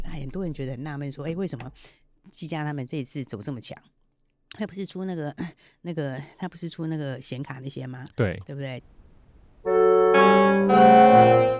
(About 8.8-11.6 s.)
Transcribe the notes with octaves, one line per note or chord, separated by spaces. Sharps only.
F#3 A4
G3 C#4
C#3 A3 C4 F#5
A#2